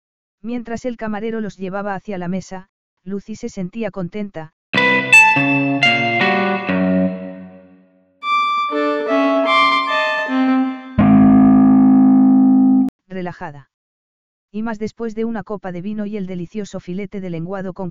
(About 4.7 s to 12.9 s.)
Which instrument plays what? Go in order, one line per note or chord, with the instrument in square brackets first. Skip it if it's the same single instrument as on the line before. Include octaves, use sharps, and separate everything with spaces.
[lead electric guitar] C2 B4
A5
C#3
A#2 F5
G3 F#4
F#2
[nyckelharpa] D6
D4 A4
C#4 E5
C6 D6
D#5 A5
C4
[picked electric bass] G#3 B3 C4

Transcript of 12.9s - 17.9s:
relajada. Y más después de una copa de vino y el delicioso filete de lenguado con